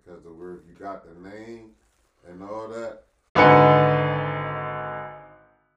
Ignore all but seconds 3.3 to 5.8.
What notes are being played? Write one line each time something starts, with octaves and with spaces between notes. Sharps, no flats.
G#1 D3 D#4 B4 G#5 C#7